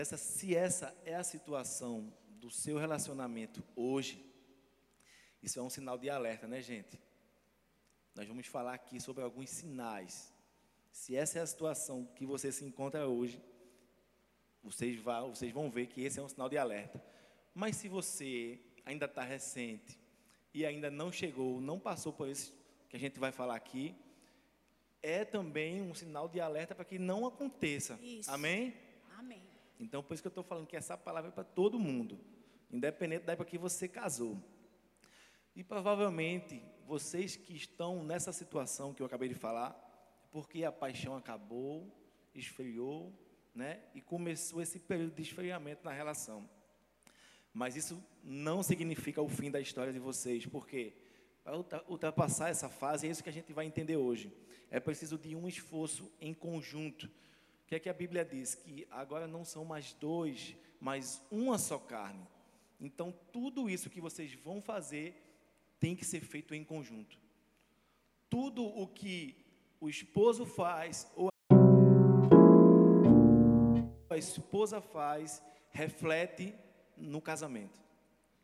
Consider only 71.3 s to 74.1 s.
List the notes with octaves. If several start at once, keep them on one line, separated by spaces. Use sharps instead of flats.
C3 F#3 G3
F3 G#3 A#3 C#4 E4
D2 A#2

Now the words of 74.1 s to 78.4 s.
a esposa faz reflete no casamento.